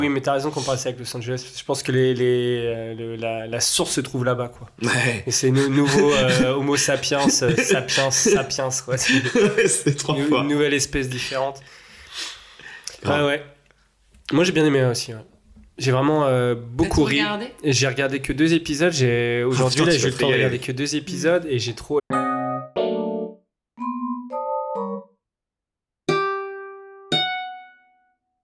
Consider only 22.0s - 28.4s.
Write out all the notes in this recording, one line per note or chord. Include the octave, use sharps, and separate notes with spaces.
C3 C#4 D#5 F#5
F#3 A3 A#3 D4
A#3 B3 B5 C6
C5 D5 A5 D#6
G3 A#4 C#5 A#5 B5 C#6
G4
F#5